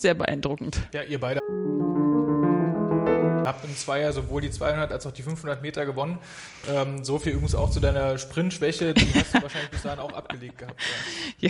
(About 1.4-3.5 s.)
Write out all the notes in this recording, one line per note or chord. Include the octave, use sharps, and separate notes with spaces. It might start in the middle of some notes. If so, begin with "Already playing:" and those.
Already playing: G#4
F#3
D3
F3
D3
A#3
D3
F3
E3
G#3
E3
B3 A4
E3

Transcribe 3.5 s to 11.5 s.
habt im Zweier sowohl die 200 als auch die 500 Meter gewonnen. Ähm, so viel übrigens auch zu deiner Sprintschwäche, die hast du wahrscheinlich bis dahin auch abgelegt gehabt. Ja.